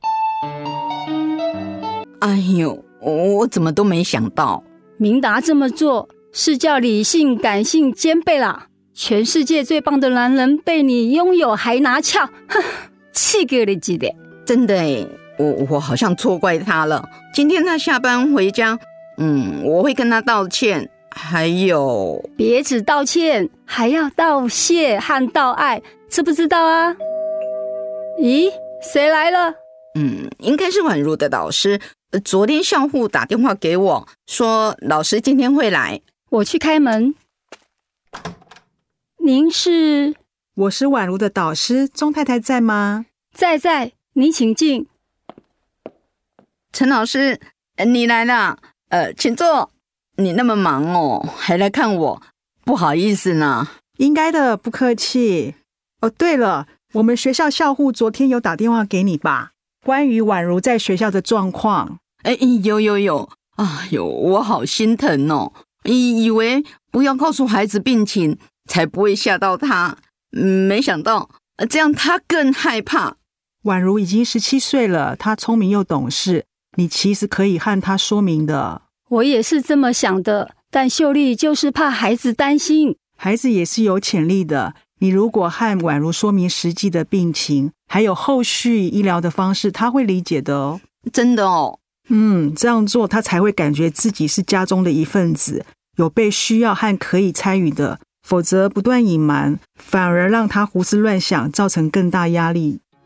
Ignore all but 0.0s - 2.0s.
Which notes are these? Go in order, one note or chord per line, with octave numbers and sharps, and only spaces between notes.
A5
D3
A#5
F#5
D#4
E5
G2
A4